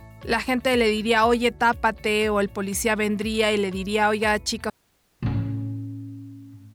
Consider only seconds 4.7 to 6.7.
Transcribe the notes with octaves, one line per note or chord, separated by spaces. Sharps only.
A2 C#4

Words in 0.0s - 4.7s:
La gente le diría, oye, tápate, o el policía vendría y le diría, oiga, chica,